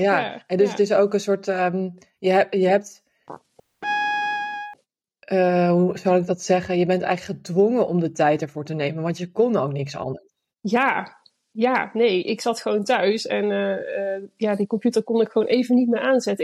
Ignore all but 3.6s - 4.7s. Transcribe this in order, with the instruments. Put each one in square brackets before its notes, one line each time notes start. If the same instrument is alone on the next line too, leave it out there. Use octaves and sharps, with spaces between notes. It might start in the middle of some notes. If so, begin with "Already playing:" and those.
[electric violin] G#5